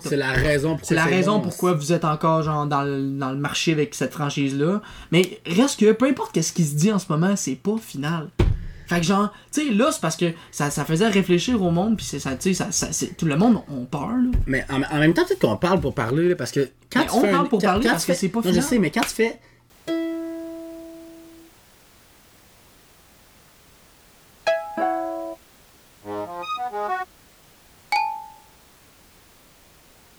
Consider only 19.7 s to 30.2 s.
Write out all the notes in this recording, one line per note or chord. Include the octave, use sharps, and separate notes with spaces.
E4 E5
E5 G#5
E4 C#5 F#5
G#2
F3
D#6
B3
G#3
F#4
G#5 A5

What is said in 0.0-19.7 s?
C'est la raison pourquoi c'est la raison bon. pourquoi vous êtes encore genre dans le, dans le marché avec cette franchise-là. Mais reste que peu importe qu'est-ce qui se dit en ce moment, c'est pas final. Fait que genre, tu sais, là, c'est parce que ça, ça faisait réfléchir au monde, puis c'est ça, tu sais, ça, tout le monde on peur, là. Mais en, en même temps, peut-être qu'on parle pour parler, là, parce que quand Mais tu on fais parle un- pour quand- parler quand parce tu que c'est pas Non, je sais, mais quand tu fais.